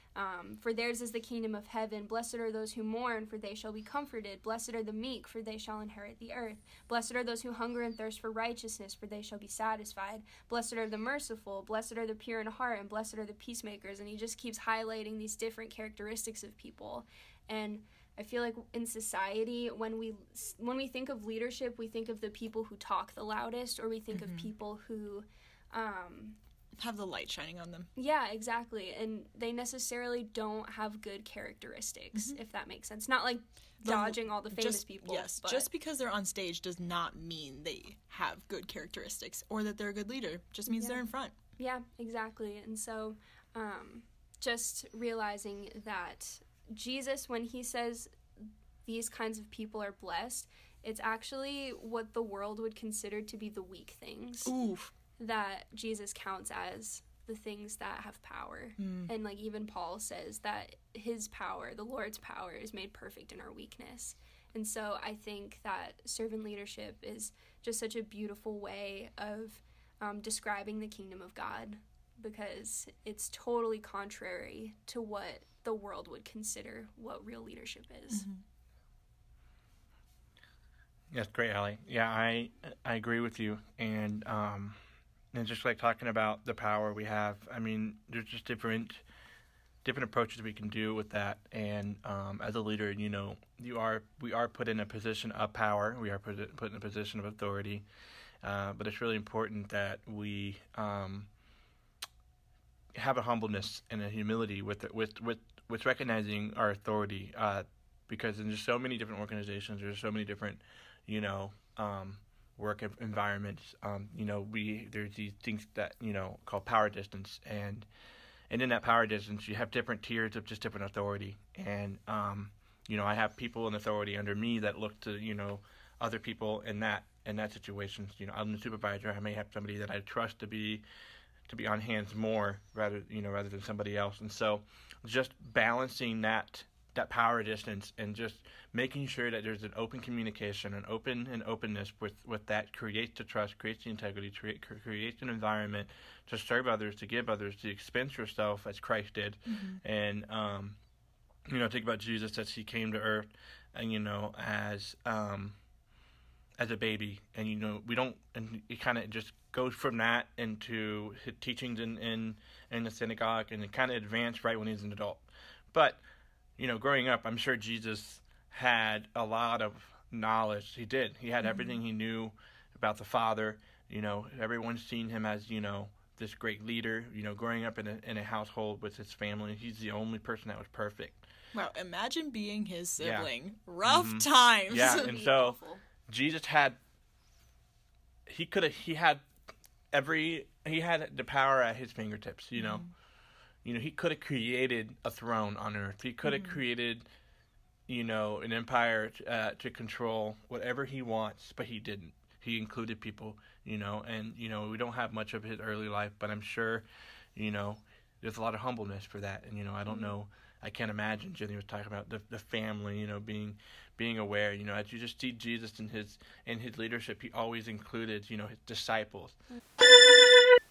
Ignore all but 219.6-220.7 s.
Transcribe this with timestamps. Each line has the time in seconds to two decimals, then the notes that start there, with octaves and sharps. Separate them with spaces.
219.81 B4 A6